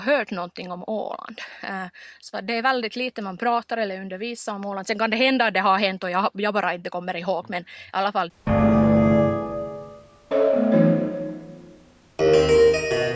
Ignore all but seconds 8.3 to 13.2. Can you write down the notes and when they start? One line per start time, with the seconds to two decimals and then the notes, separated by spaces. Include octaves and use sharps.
8.47 G1 C3 E3 A3 G#4 D5
10.31 C#4 A4 C5 C#5 D#5 E5
10.53 A3 B3
10.72 E3 F#3 D#4 F4 C5 C#5
12.19 D#2
12.34 C4
12.49 A#4
12.74 D#5
12.91 B2